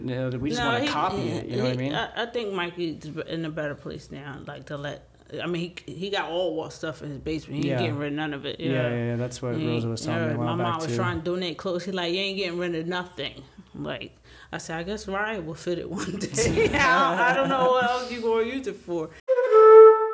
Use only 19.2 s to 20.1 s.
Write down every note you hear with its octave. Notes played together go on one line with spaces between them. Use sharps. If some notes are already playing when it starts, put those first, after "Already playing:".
C5
B4
C5
A4